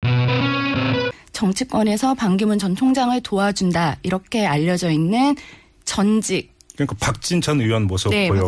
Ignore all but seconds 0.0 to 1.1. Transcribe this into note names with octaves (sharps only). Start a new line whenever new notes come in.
B2 B3
C4 B4
C#4
A#2 C4
B4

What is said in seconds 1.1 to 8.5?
정치권에서 반기문 전 총장을 도와준다 이렇게 알려져 있는 전직 그러니까 박진 전 의원 모습 네, 보였고.